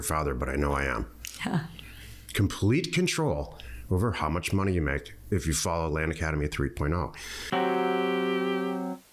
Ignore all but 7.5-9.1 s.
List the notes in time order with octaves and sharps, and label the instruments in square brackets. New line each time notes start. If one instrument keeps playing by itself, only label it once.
[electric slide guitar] F#3 C4 F#4 [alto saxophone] G4